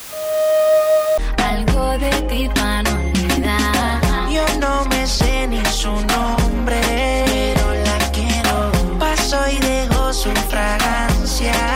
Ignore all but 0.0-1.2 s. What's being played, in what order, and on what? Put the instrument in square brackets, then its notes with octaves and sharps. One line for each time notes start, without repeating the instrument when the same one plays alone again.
[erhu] D#5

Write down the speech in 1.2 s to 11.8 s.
algo de ti para no olvidar. yo no me sé ni su nombre, pero la quiero. Paso y dejo su fragancia.